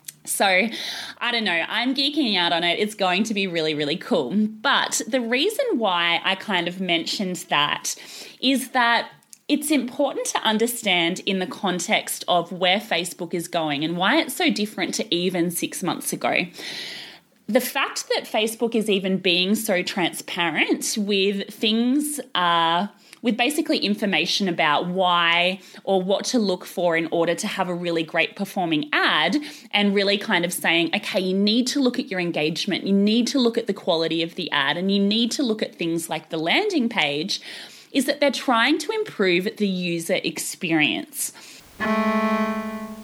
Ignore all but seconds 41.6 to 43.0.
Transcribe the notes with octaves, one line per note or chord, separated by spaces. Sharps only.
G#3 A3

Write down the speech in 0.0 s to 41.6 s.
So, I don't know, I'm geeking out on it. It's going to be really, really cool. But the reason why I kind of mentioned that is that it's important to understand in the context of where Facebook is going and why it's so different to even six months ago. The fact that Facebook is even being so transparent with things, uh, with basically information about why or what to look for in order to have a really great performing ad, and really kind of saying, okay, you need to look at your engagement, you need to look at the quality of the ad, and you need to look at things like the landing page is that they're trying to improve the user experience.